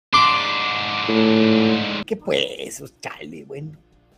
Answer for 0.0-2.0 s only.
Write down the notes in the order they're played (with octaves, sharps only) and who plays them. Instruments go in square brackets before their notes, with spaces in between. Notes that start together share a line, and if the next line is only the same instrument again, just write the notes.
[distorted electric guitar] G#2 D4 [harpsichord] C6 D6
[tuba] A2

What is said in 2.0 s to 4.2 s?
¿Qué pues? Chale, bueno.